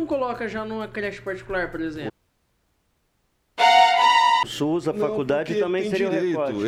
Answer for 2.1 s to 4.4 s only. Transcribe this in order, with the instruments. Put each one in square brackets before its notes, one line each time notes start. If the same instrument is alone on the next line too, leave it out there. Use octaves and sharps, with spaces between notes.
[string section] F5 F#5 A#5
A#5 B5